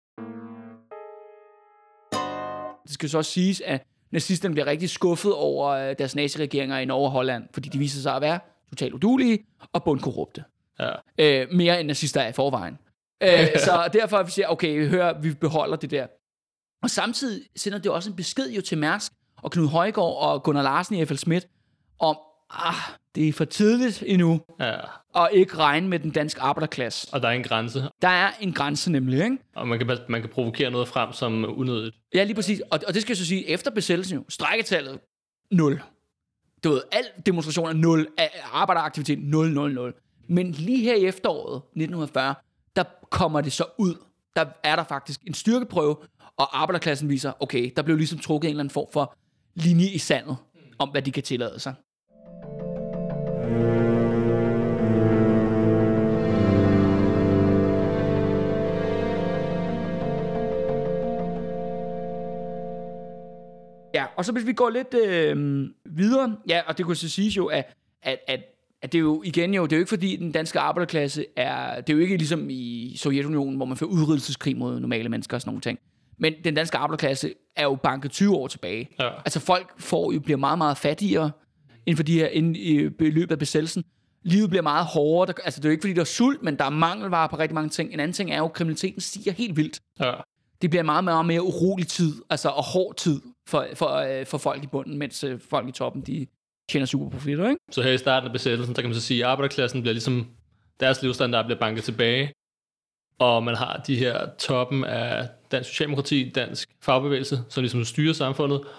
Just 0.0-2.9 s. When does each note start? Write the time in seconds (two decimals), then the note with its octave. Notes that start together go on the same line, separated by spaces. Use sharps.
0.18 A2 A#3
0.91 G#4 A4 D#5
2.12 G1 D4 F#4 C5 D#5 B5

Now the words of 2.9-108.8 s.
Det skal så også siges, at nazisterne bliver rigtig skuffet over øh, deres naziregeringer i Norge og Holland, fordi de viser sig at være totalt udulige og bundkorrupte. Ja. Øh, mere end nazister er i forvejen. Øh, så derfor vi siger okay, hør, vi beholder det der. Og samtidig sender det også en besked jo til Mærsk og Knud Højgaard og Gunnar Larsen i F.L. Schmidt om, ah, det er for tidligt endnu ja. at ikke regne med den danske arbejderklasse. Og der er en grænse, Der er en grænse nemlig, ikke? og man kan, man kan provokere noget frem som unødigt. Ja, lige præcis. Og, og det skal jeg så sige, efter besættelsen jo, strækketallet 0. Du ved, al demonstration er 0, a- arbejderaktivitet 0, 0, 0. Men lige her i efteråret 1940, der kommer det så ud. Der er der faktisk en styrkeprøve, og arbejderklassen viser, okay, der blev ligesom trukket en eller anden form for linje i sandet, om hvad de kan tillade sig. Ja, og så hvis vi går lidt øh, videre, ja, og det kunne så siges jo, at, at, at, at det er jo igen jo, det er jo ikke fordi den danske arbejderklasse er, det er jo ikke ligesom i Sovjetunionen, hvor man får udryddelseskrig mod normale mennesker og sådan nogle ting. Men den danske arbejderklasse er jo banket 20 år tilbage. Ja. Altså folk får jo, bliver meget, meget fattigere inden for de her, inden i løbet af besættelsen. Livet bliver meget hårdere. Der, altså det er jo ikke fordi, der er sult, men der er mangelvarer på rigtig mange ting. En anden ting er jo, at kriminaliteten stiger helt vildt Ja. det bliver meget, meget mere urolig tid, altså og hård tid for, for, øh, for folk i bunden, mens øh, folk i toppen, de tjener super profitter, ikke? Så her i starten af besættelsen, der kan man så sige, at arbejderklassen bliver ligesom, deres levestandard bliver banket tilbage, og man har de her toppen af dansk socialdemokrati, dansk fagbevægelse, som ligesom styrer samfundet,